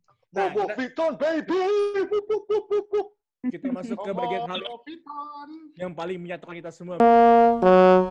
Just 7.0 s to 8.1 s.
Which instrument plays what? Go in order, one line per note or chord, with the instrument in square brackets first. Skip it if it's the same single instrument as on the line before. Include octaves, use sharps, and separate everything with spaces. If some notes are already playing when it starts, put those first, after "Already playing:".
Already playing: [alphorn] A#3
F#3